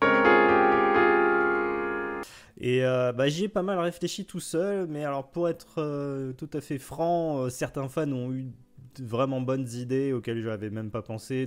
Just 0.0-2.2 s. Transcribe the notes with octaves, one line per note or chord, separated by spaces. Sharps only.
C#3 G#3 C4 A#4 C#5
F4 G#4
G4
G4
F4 G#4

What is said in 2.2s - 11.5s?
et euh, bah, j'y ai pas mal réfléchi tout seul, mais alors pour être tout à fait franc, certains fans ont eu vraiment bonnes idées auxquelles je n'avais même pas pensé.